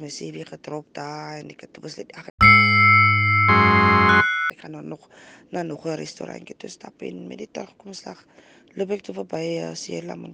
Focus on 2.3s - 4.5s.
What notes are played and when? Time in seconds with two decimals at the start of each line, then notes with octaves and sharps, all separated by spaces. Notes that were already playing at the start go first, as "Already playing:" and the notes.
2.41 G#2 E6 C7 C#7
3.49 F#2 G#3 C6
4.09 F#6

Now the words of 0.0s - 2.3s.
my CV getrop daar en ek het besluit ag